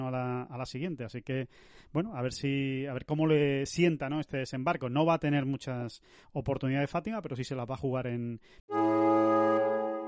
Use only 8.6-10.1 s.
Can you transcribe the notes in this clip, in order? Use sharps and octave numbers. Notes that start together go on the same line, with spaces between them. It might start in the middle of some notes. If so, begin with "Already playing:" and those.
A2 G#4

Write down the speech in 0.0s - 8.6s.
no a la, a la siguiente. Así que, bueno, a ver si, a ver cómo le sienta, ¿no? Este desembarco. No va a tener muchas oportunidades Fátima, pero sí se las va a jugar en,